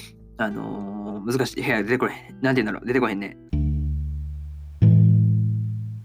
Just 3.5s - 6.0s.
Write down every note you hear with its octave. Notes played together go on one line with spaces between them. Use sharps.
D2
A2 E3 G#3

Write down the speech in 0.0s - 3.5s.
あのー、難しい。部屋出てこれへん。なんて言うんだろう出てこへんね。